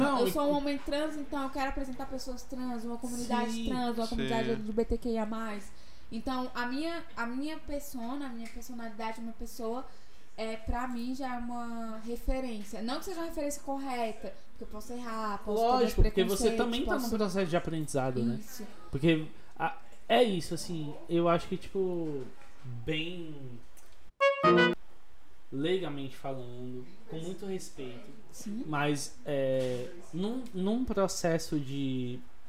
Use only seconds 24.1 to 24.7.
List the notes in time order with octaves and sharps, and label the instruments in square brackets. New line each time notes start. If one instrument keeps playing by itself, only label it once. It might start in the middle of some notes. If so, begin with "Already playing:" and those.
[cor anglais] C#5
[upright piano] F3 A#3 F4 [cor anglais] D#5
[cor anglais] B4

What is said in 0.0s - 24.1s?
Não, eu e- sou um homem trans, então eu quero apresentar pessoas trans, uma comunidade Sim, trans, uma comunidade. LGBTQIA+. Então, a minha, a minha persona, a minha personalidade, uma pessoa, é, pra mim já é uma referência. Não que seja uma referência correta, porque eu posso errar, posso Lógico, porque você também tá num posso- processo de aprendizado, né? Isso. Porque a- é isso, assim, eu acho que, tipo, bem